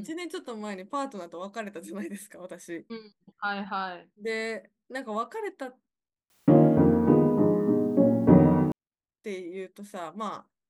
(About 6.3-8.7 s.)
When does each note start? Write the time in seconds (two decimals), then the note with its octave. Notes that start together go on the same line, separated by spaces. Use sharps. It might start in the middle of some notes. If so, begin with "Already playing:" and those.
6.48 D#3 A#3 C#4 F4
6.77 F2 F3 A#3
7.07 D#3 G#3 B3 F4
7.37 G#2 F3 G#3 B3 D#4
7.67 B2 G#3 D#4
7.97 A#2 F#3 C#4
8.27 F2 D#3 F#3 B3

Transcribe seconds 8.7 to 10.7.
て言うとさ、まあ、